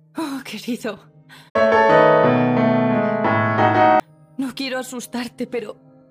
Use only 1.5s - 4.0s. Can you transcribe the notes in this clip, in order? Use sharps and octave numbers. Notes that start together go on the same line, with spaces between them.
A3 C#5 E5
A4 C#5
D#3 B4 D#5
B2
A3
G#3
A2
A2 D#4 F#4
D#4 F#4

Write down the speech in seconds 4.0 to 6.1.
no quiero asustarte, pero